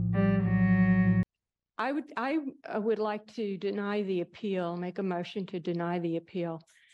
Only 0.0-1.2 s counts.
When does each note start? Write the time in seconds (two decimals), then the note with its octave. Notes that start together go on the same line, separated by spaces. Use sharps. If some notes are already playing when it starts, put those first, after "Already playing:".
Already playing: A#1 A2 F3
0.13 G3
0.43 A#1 A2 F3 F#3
1.04 A2 F3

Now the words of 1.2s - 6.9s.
I would, I would like to deny the appeal, make a motion to deny the appeal